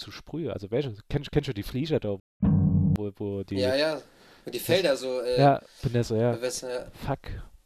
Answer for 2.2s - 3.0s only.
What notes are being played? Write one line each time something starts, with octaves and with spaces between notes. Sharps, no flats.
G1 F#2 D#3 G#3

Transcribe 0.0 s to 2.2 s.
zu sprühen. Also welche, kennst, kennst du die Flieger da,